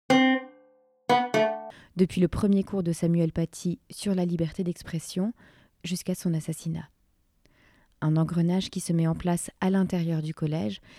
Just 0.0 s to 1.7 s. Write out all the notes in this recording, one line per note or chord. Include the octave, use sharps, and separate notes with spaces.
C4
B3
A3